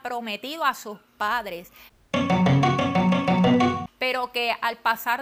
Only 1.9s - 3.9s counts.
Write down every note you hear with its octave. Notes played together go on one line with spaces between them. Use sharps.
C#4
F#3
C#3
F#4
C#4
F#3
C#4
F#3
B2
F#4